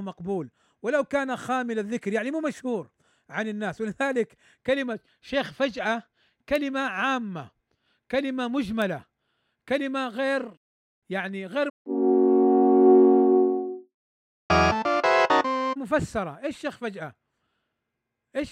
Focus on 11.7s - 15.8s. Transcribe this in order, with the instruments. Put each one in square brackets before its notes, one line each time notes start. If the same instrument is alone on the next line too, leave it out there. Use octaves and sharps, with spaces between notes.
[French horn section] A#3 C#4 F#4
[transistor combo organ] E2 F#3 G#4 D#5 D6 F6
A3
D4 F4
F#4 G#4 B4 C5 E5
C#4 D#4 F#4 A#4 A5
C4